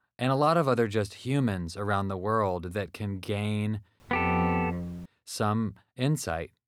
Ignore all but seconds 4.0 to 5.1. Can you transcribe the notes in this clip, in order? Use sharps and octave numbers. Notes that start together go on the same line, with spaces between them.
F2 B3 G4 A4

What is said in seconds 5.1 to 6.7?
some insight